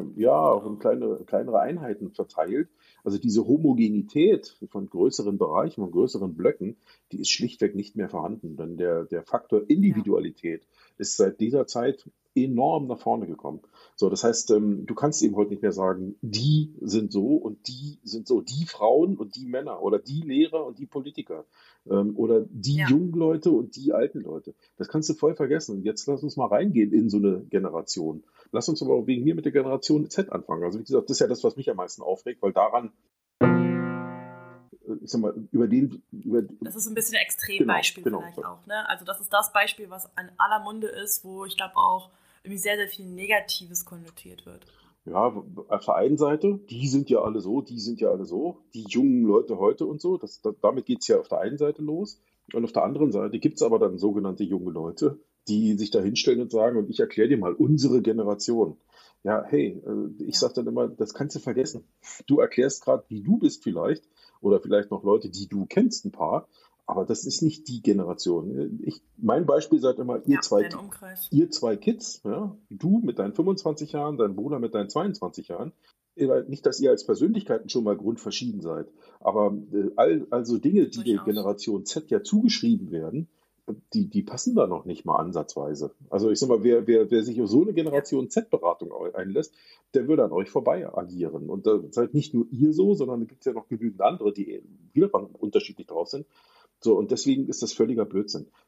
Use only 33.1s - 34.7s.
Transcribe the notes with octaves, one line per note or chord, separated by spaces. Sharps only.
B2 F3